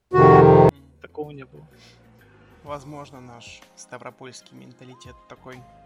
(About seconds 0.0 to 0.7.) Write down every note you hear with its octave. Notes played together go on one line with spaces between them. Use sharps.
F2 C3 D#3 F#4